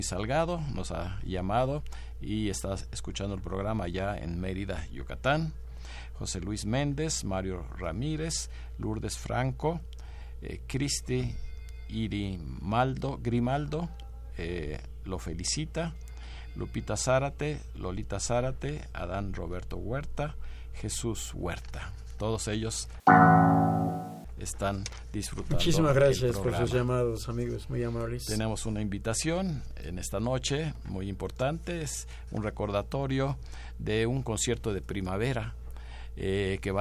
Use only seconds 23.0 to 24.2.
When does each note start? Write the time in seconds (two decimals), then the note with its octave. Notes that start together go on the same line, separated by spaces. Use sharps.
23.07 A1 F#2 F#5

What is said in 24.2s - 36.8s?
están disfrutando. Muchísimas gracias por sus llamados, amigos, muy amables. Tenemos una invitación en esta noche muy importante, es un recordatorio de un concierto de primavera eh, que va